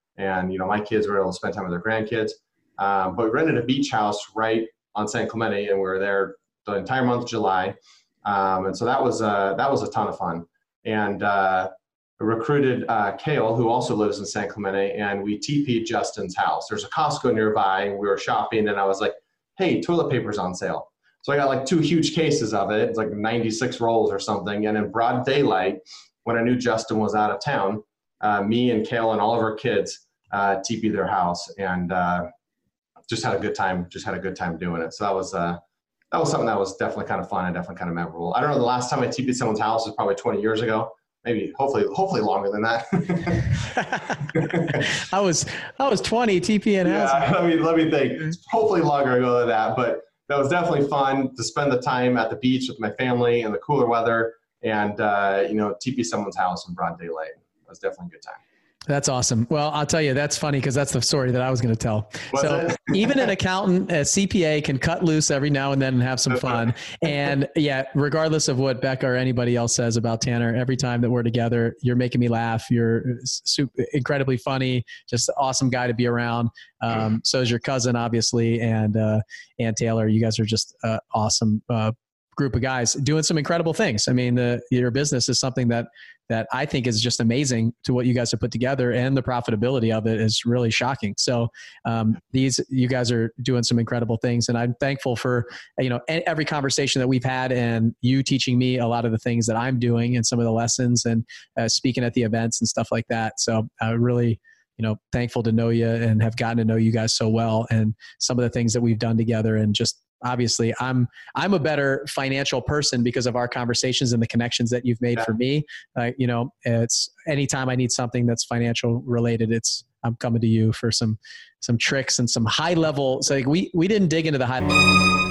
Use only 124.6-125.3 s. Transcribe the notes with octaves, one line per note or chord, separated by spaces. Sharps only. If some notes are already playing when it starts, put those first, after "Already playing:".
Already playing: F#2 D3 F#3
D#6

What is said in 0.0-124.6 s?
and you know my kids were able to spend time with their grandkids. Um, but we rented a beach house right on San Clemente, and we were there the entire month of July. Um, and so that was uh, that was a ton of fun. And uh, recruited uh, Kale, who also lives in San Clemente, and we TP'd Justin's house. There's a Costco nearby, and we were shopping, and I was like, hey, toilet paper's on sale. So I got like two huge cases of it. It's like 96 rolls or something. And in broad daylight, when I knew Justin was out of town, uh, me and Kale and all of our kids uh, TP their house. And uh, just had a good time. Just had a good time doing it. So that was uh, that was something that was definitely kind of fun and definitely kind of memorable. I don't know. The last time I TP'd someone's house was probably 20 years ago. Maybe, hopefully, hopefully longer than that. I was I was 20 TP and yeah. I mean, let me think. Hopefully longer ago than that, but that was definitely fun to spend the time at the beach with my family in the cooler weather and uh, you know TP someone's house in broad daylight. It was definitely a good time. That's awesome. Well, I'll tell you, that's funny because that's the story that I was going to tell. Was so, even an accountant, a CPA can cut loose every now and then and have some fun. And yeah, regardless of what Becca or anybody else says about Tanner, every time that we're together, you're making me laugh. You're super, incredibly funny, just an awesome guy to be around. Um, so is your cousin, obviously, and uh, and Taylor. You guys are just uh, awesome. Uh, group of guys doing some incredible things. I mean, the, your business is something that that I think is just amazing to what you guys have put together, and the profitability of it is really shocking. So um, these you guys are doing some incredible things, and I'm thankful for you know every conversation that we've had, and you teaching me a lot of the things that I'm doing, and some of the lessons, and uh, speaking at the events and stuff like that. So I really you know thankful to know you and have gotten to know you guys so well and some of the things that we've done together and just obviously i'm i'm a better financial person because of our conversations and the connections that you've made yeah. for me uh, you know it's anytime i need something that's financial related it's i'm coming to you for some some tricks and some high level so like we we didn't dig into the high